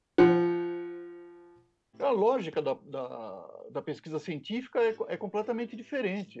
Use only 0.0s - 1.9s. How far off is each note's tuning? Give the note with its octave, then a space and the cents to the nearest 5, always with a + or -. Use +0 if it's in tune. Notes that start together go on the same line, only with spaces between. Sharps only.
F3 -15 C5 +0 F#5 +0